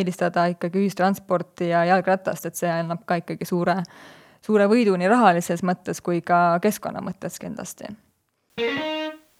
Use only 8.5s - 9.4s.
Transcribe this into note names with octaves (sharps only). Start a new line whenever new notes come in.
A#3
C#4
D#4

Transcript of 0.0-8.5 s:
eelistada ikkagi ühistransporti ja jalgratast, et see annab ka ikkagi suure, suure võidu nii rahalises mõttes kui ka keskkonna mõttes kindlasti.